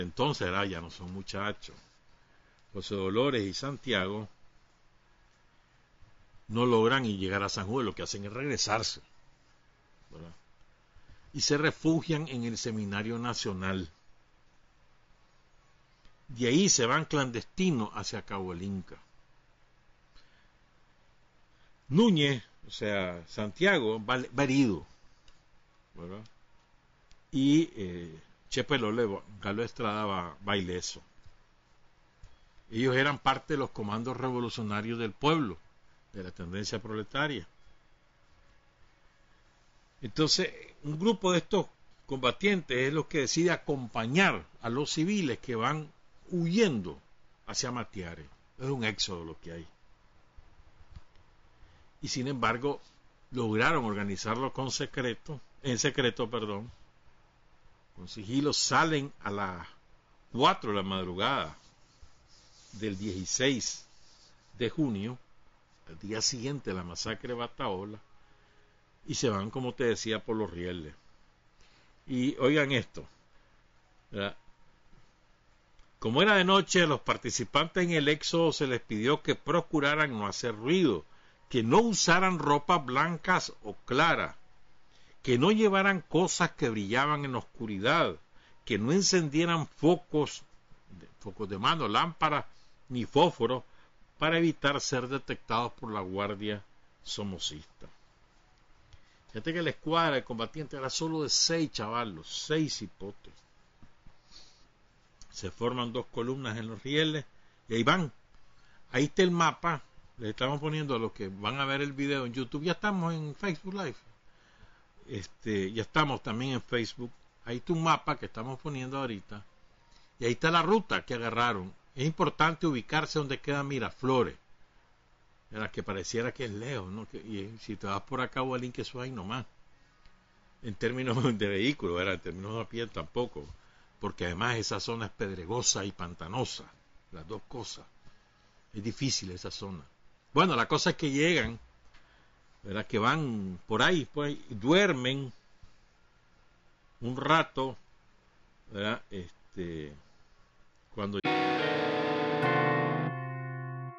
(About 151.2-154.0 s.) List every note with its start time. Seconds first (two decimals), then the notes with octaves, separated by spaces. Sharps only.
151.25 D#3 B3 C#4 D#4 F#4
151.59 D3 A#4 D#5
152.42 C3 F4 F#4 C5